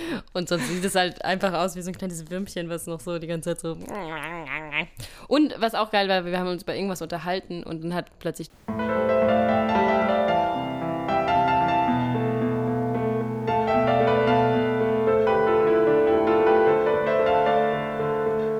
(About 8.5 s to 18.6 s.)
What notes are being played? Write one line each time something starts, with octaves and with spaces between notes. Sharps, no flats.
A2
B4
A4 C5
G3
C5 E5
A2
D5 F5
A2 E5 G5
F5 A5
G3
E5 G5
G3
D5 F5
E3 F5 A5
C3
E3
G3 E5 G5
F5 A5
C3
F5 A5
E3
F5 A5
B2
A3
B2
B2
A3
A3
A3 F5 A5
E5 G5
B2
D5 F5
A3
B4 D5
B2 F5 A5
B2
A3
A3 A4 C5
G4 B4
D3
F4 A4
D3
E4
D3 D4 F4
E4 G4
A3
F4 A4
A3
G4 B4
D3 A4 C5
B4 D5
A3
C5 E5
D3
F5 A5
A3 D5 F5
D3
D3
A3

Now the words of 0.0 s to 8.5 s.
Und sonst sieht es halt einfach aus wie so ein kleines Würmchen, was noch so die ganze Zeit so. Und was auch geil war, wir haben uns über irgendwas unterhalten und dann hat plötzlich